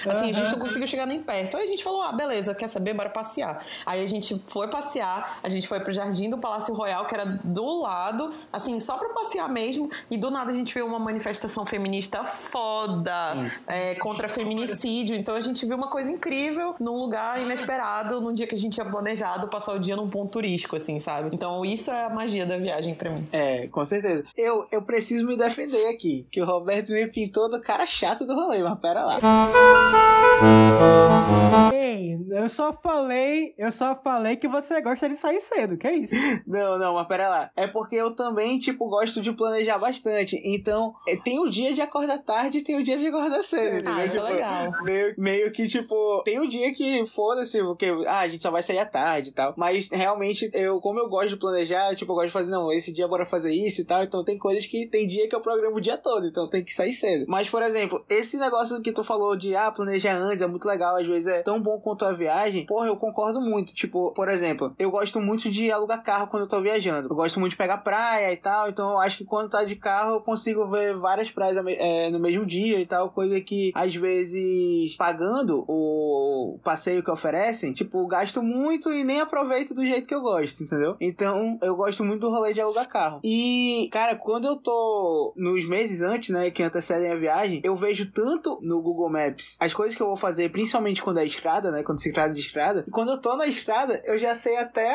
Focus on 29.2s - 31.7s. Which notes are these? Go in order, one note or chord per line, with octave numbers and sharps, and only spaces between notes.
A3
B4
F6
A4
B4
A2
E3
A3
G#2
A3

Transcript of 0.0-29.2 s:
Assim, a gente não conseguiu chegar nem perto. Aí a gente falou, ah, beleza, quer saber? Bora passear. Aí a gente foi passear, a gente foi pro Jardim do Palácio Royal, que era do lado, assim, só pra passear mesmo. E do nada a gente viu uma manifestação feminista foda é, contra feminicídio. Então a gente viu uma coisa incrível num lugar inesperado, num dia que a gente tinha planejado passar o dia num ponto turístico, assim, sabe? Então isso é a magia da viagem pra mim. É, com certeza. Eu, eu preciso me defender aqui, que o Roberto me pintou do cara chato do rolê, mas pera lá.